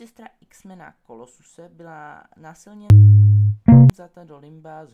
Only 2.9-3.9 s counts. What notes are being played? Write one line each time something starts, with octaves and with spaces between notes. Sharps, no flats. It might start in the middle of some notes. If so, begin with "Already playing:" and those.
Already playing: G#2
C3 A#3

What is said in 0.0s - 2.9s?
sestra X-mena Kolosuse byla násilně